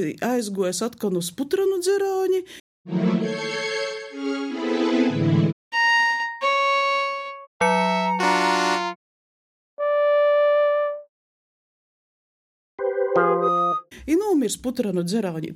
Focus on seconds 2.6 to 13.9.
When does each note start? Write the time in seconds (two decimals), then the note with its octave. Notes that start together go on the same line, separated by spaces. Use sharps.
2.85 D#3 F3 F#3 A3 A#3 E4
3.17 A4 C#5 G6 G#6 C7 C#7
4.09 C#4 G#4 C#6 F6
4.47 B3 C4 E4 G#4 A4 B4
5.07 A2 D3 E3 G#3 E4
5.72 A#5
6.42 C#5
7.61 F#3 E5 A#5 C#7
8.20 D4 F4 F#4
9.79 D5
12.79 G4 B4 C5
13.16 F3 G#4
13.40 D#6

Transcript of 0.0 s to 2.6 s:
aizgojas atkal uz putranu dzerāņi,